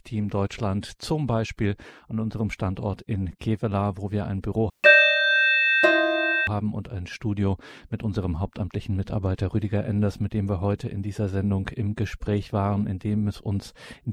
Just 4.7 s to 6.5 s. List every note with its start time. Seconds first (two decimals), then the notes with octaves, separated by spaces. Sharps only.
4.84 D5 D#5 G6 A#6 E7
5.83 E4 F4 D#5